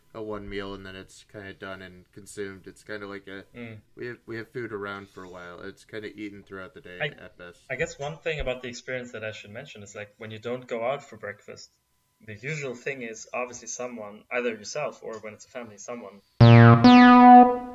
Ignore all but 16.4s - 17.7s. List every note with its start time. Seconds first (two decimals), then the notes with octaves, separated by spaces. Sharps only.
16.41 A#2
16.84 B3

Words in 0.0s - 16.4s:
a one meal and then it's kind of done and consumed it's kind of like a mm. we have we have food around for a while it's kind of eaten throughout the day I, at best i guess one thing about the experience that i should mention is like when you don't go out for breakfast the usual thing is obviously someone either yourself or when it's a family someone